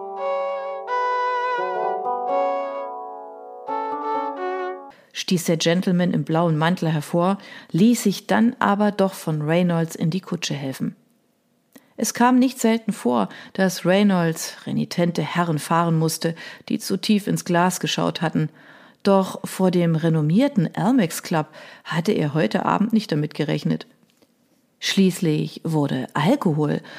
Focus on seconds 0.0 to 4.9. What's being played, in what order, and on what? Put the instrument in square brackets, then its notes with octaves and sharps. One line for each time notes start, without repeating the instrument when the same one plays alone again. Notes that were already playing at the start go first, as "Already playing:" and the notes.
Already playing: [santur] G3 A3
[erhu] C#5
B4
[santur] F#3
A3
G3
B3
[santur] C#4 [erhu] C#5
[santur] C#4 [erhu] A4
[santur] D4
[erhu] A4
[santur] C#4
[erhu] F#4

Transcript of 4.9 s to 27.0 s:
stieß der Gentleman im blauen Mantel hervor, ließ sich dann aber doch von Reynolds in die Kutsche helfen. Es kam nicht selten vor, dass Reynolds renitente Herren fahren musste, die zu tief ins Glas geschaut hatten, doch vor dem renommierten Elmex Club hatte er heute Abend nicht damit gerechnet. Schließlich wurde Alkohol